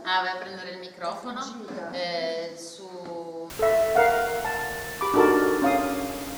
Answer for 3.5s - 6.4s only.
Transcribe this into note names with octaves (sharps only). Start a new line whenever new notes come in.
A4 E5
A#4 F5 F#5
A5
G4 B5 D6
D4 D#4 F#4 A4 A#4 A5
C#4 F5 D#6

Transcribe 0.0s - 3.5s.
Ah, vai a prendere il microfono. Eh, su...